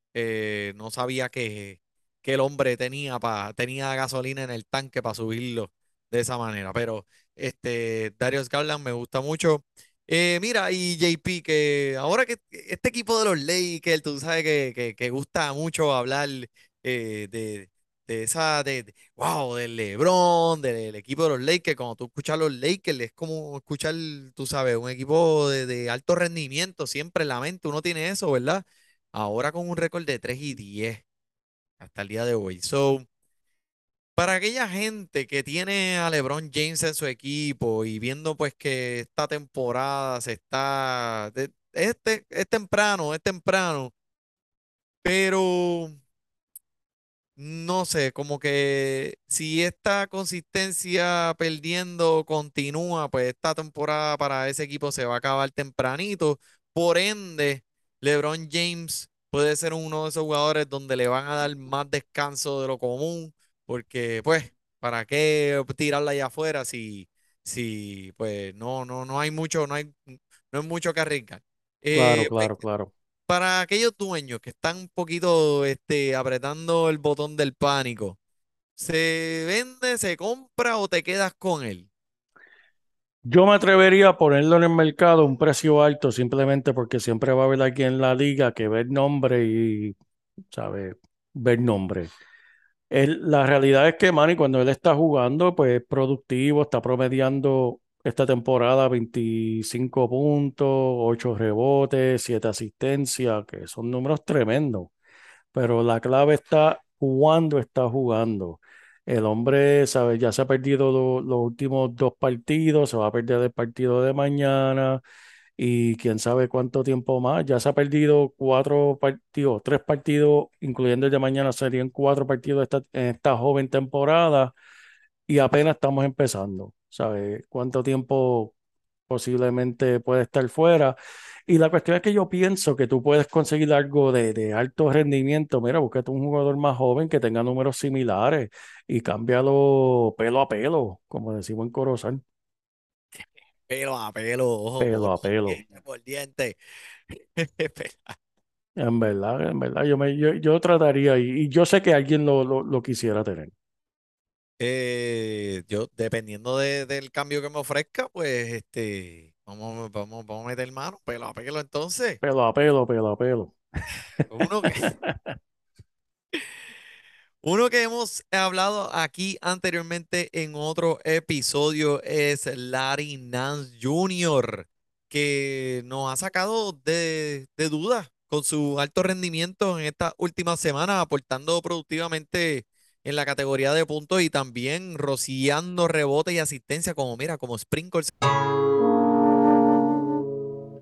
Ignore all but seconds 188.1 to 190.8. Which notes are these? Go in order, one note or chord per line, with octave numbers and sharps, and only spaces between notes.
A2 C#3 G#4
A#3 D4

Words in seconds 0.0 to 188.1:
Eh, no sabía que, que el hombre tenía, pa- tenía gasolina en el tanque para subirlo de esa manera. Pero este, Darius Garland me gusta mucho. Eh, mira, y JP, que ahora que este equipo de los Lakers, tú sabes que, que, gusta mucho hablar eh, de, de esa, de, de- wow, del LeBron, del equipo de los Lakers. Cuando tú escuchas los Lakers, es como escuchar, tú sabes, un equipo de, de alto rendimiento, siempre en la mente uno tiene eso, ¿verdad? Ahora con un récord de 3 y 10 hasta el día de hoy. So, para aquella gente que tiene a LeBron James en su equipo y viendo pues que esta temporada se está, este, es temprano, es temprano, pero no sé, como que si esta consistencia perdiendo continúa, pues esta temporada para ese equipo se va a acabar tempranito. Por ende, LeBron James puede ser uno de esos jugadores donde le van a dar más descanso de lo común, porque pues, ¿para qué tirarla allá afuera si, si pues no, no, no hay mucho, no hay, no hay mucho que arriesgar? Claro, Eh, pues, claro, claro. para aquellos dueños que están un poquito este, apretando el botón del pánico, ¿se vende, se compra o te quedas con él? Yo me atrevería a ponerlo en el mercado a un precio alto simplemente porque siempre va a haber alguien en la liga que ve el nombre y, ¿sabe? Ver nombre. La realidad es que Manny, cuando él está jugando, pues es productivo, está promediando esta temporada 25 puntos, 8 rebotes, 7 asistencias, que son números tremendos. Pero la clave está cuando está jugando. El hombre, ¿sabe? Ya se ha perdido lo- los últimos dos partidos, se va a perder el partido de mañana y quién sabe cuánto tiempo más. Ya se ha perdido cuatro partidos, tres partidos, incluyendo el de mañana, serían cuatro partidos esta, en esta joven temporada y apenas estamos empezando. ¿Sabes cuánto tiempo posiblemente puede estar fuera? Y la cuestión es que yo pienso que tú puedes conseguir algo de, de alto rendimiento. Mira, búscate un jugador más joven que tenga números similares y cámbialo pelo a pelo, como decimos en Corozal. Pelo a pelo, ojo Pelo a pelo. por diente. En verdad, en verdad, yo, me, yo, yo trataría y, y yo sé que alguien lo, lo, lo quisiera tener. Eh, yo, dependiendo de- del cambio que me ofrezca, pues este, vamos, vamos, vamos a meter mano, pelo a pelo entonces. Pelo a pelo, pelo a pelo. Uno que, uno que hemos hablado aquí anteriormente en otro episodio es Larry Nance Jr., que nos ha sacado de, de dudas con su alto rendimiento en esta última semana, aportando productivamente en la categoría de puntos y también rociando rebotes y asistencia, como mira, como sprinkles